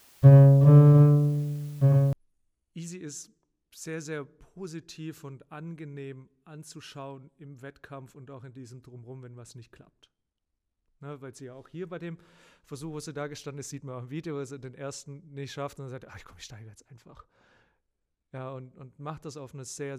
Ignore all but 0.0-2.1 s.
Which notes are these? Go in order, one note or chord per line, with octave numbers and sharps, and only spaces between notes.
C#3
D3
C#3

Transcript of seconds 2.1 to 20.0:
Easy ist sehr, sehr positiv und angenehm anzuschauen im Wettkampf und auch in diesem Drumherum, wenn was nicht klappt. Ne, weil sie ja auch hier bei dem Versuch, wo sie da gestanden ist, sieht man auch im Video, wo sie den ersten nicht schafft und dann sagt, ach komm, ich steige jetzt einfach. Ja, und, und macht das auf eine sehr,